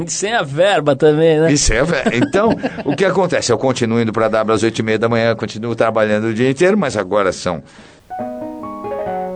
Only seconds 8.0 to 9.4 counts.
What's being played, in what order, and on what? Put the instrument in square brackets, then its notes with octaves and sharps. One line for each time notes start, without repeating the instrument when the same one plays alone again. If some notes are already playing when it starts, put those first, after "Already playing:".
[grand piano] F#5
[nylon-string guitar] B3 [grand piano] D#5
[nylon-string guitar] D#4
[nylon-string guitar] G#3 [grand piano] C#6
[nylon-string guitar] G#4
[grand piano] C#5
D#5
[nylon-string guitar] F#3 [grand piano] F#5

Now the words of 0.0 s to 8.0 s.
Sem a verba também, né? Isso é, velho. Então, o que acontece? Eu continuo indo para a W às oito e meia da manhã, continuo trabalhando o dia inteiro, mas agora são